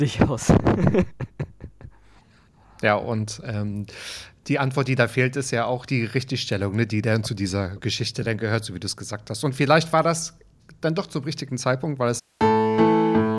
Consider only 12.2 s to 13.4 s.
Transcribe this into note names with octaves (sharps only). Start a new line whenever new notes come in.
A2 A4
E3 A3
A2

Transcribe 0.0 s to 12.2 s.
dich aus? ja, und ähm, die Antwort, die da fehlt, ist ja auch die Richtigstellung, ne, die dann zu dieser Geschichte dann gehört, so wie du es gesagt hast. Und vielleicht war das dann doch zum richtigen Zeitpunkt, weil es